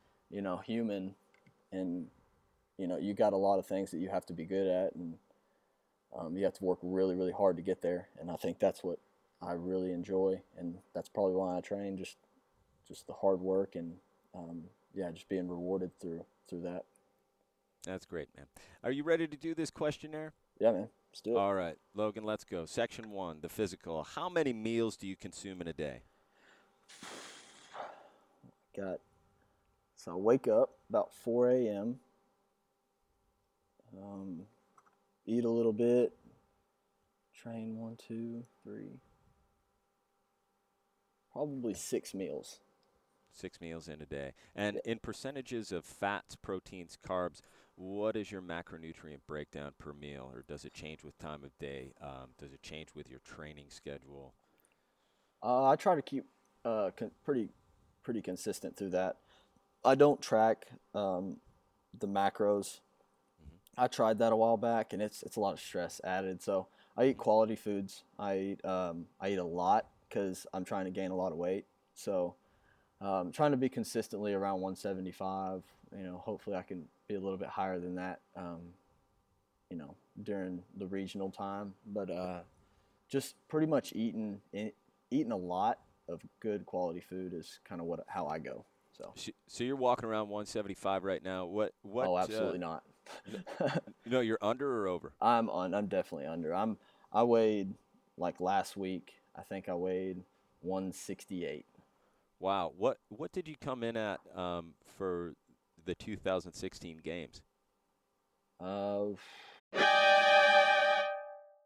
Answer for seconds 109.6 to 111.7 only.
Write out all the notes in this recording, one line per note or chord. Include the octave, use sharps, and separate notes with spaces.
D5 D#5 G5 G#5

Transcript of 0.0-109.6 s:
you know, human. And, you know, you got a lot of things that you have to be good at and um, you have to work really, really hard to get there. And I think that's what I really enjoy. And that's probably why I train just, just the hard work and, um, yeah, just being rewarded through, through that. That's great, man. Are you ready to do this questionnaire? Yeah, man. Let's do it. All right, Logan, let's go. Section one, the physical. How many meals do you consume in a day? Got so I wake up about 4 a.m. Um, eat a little bit. Train one, two, three. Probably six meals. Six meals in a day. And in percentages of fats, proteins, carbs, what is your macronutrient breakdown per meal? Or does it change with time of day? Um, does it change with your training schedule? Uh, I try to keep uh, con- pretty pretty consistent through that. I don't track um, the macros. I tried that a while back, and it's it's a lot of stress added. So I eat quality foods. I eat um, I eat a lot because I'm trying to gain a lot of weight. So um, trying to be consistently around 175. You know, hopefully I can be a little bit higher than that. Um, you know, during the regional time, but uh, just pretty much eating eating a lot of good quality food is kind of what how I go. So, so you're walking around 175 right now. What? What? Oh, absolutely uh, not. you know, you're under or over? I'm on. I'm definitely under. I'm. I weighed like last week. I think I weighed 168. Wow. What What did you come in at um, for the 2016 games? Uh,